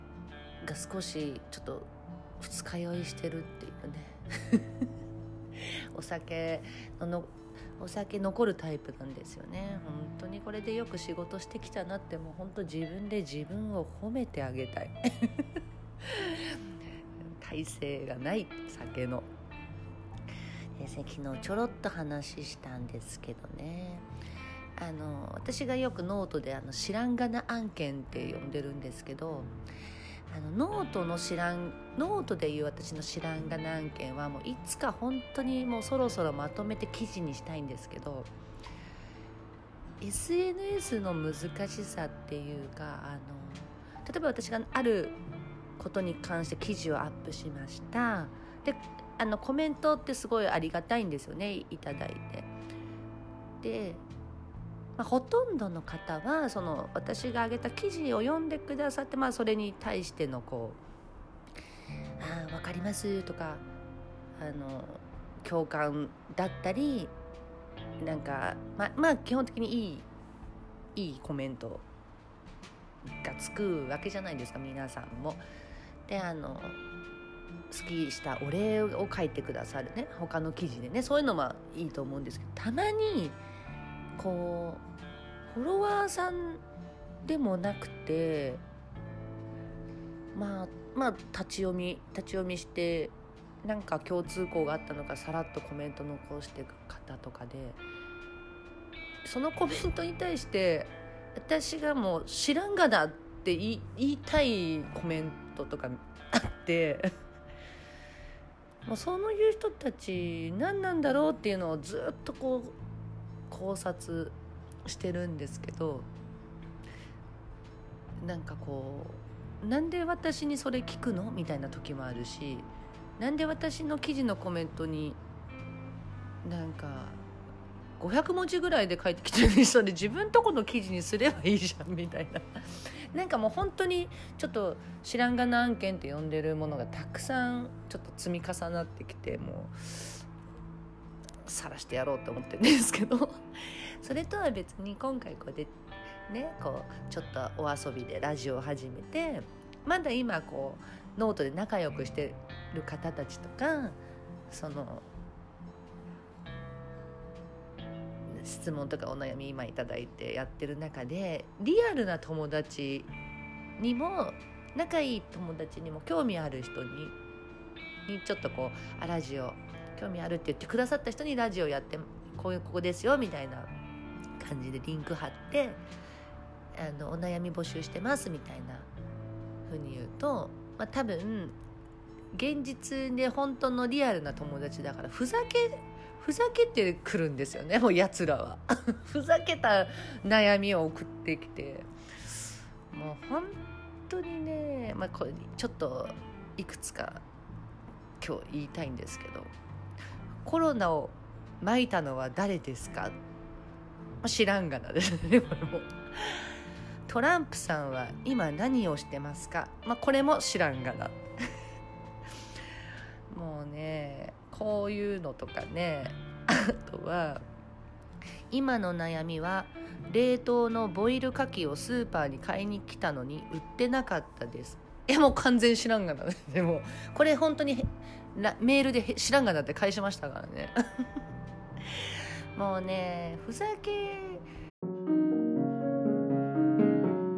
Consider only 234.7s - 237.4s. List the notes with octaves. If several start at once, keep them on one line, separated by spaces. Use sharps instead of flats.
F#3
D#4
A#3
C#3
C#4
G#3
C#3
D#4
G#3
F#3